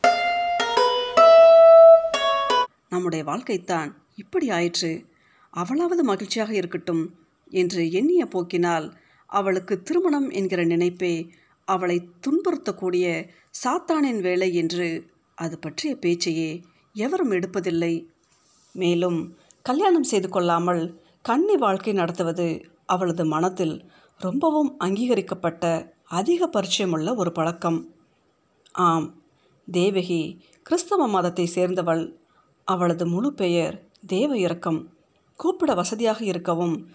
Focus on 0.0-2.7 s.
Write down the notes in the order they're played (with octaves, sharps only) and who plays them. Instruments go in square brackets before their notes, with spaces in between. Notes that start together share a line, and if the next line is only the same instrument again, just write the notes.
[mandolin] F5
A#4
B4
E5
C#5
B4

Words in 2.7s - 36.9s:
நம்முடைய வாழ்க்கைத்தான் இப்படி ஆயிற்று. அவளாவது மகிழ்ச்சியாக இருக்கட்டும் என்று எண்ணிய போக்கினால் அவளுக்கு திருமணம் என்கிற நினைப்பே அவளை துன்புறுத்தக்கூடிய சாத்தானின் வேலை என்று அது பற்றிய பேச்சையே எவரும் எடுப்பதில்லை. மேலும் கல்யாணம் செய்து கொள்ளாமல் கன்னி வாழ்க்கை நடத்துவது அவளது மனத்தில் ரொம்பவும் அங்கீகரிக்கப்பட்ட அதிக பரிச்சயமுள்ள ஒரு பழக்கம். ஆம் தேவகி கிறிஸ்தவ மதத்தை சேர்ந்தவள். அவளது முழு பெயர் தேவ இறக்கம் கூப்பிட வசதியாக இருக்கவும்